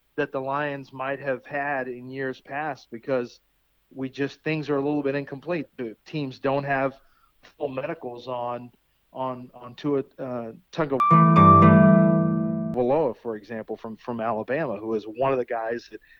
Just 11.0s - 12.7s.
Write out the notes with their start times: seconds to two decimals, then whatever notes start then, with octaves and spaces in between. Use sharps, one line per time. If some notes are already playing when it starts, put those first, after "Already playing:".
Already playing: D6
11.10 E3 A3
11.36 G2 D6
11.62 E3 A3